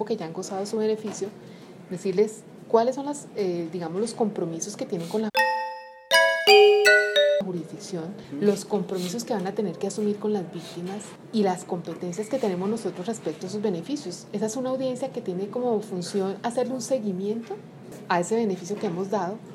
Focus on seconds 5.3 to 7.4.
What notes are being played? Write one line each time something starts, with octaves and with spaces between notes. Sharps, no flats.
C5 A5 A#6
C#5 E5 B5 G#6 C#7
G#4 G5 D#7 G7
D#5 F#6 B6 E7
D5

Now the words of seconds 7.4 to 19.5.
jurisdicción, los compromisos que van a tener que asumir con las víctimas y las competencias que tenemos nosotros respecto a esos beneficios. Esa es una audiencia que tiene como función hacerle un seguimiento a ese beneficio que hemos dado,